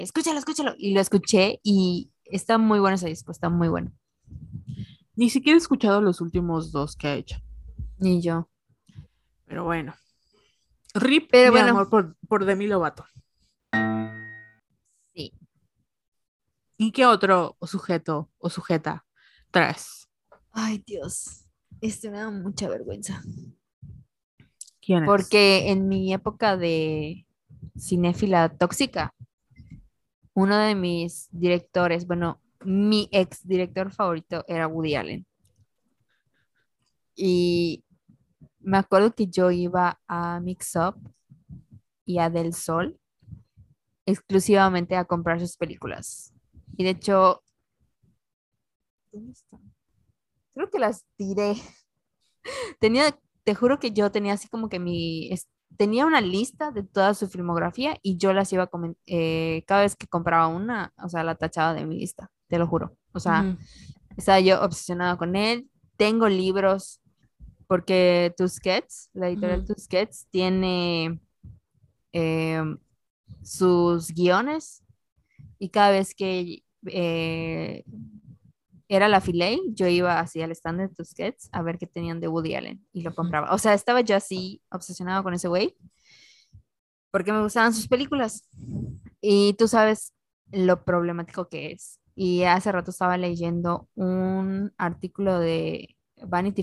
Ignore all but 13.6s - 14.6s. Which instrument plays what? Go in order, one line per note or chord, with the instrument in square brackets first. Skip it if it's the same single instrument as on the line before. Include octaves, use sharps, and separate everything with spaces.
[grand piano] A2 A#6